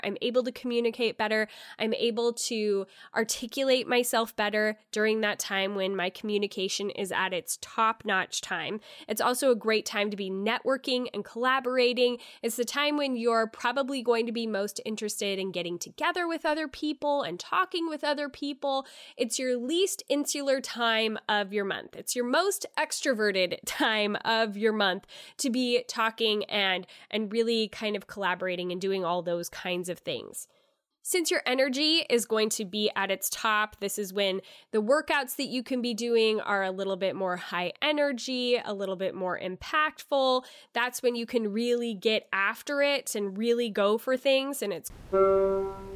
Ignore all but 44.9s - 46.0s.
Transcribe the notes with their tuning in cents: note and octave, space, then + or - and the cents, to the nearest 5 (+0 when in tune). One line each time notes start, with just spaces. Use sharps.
G3 -20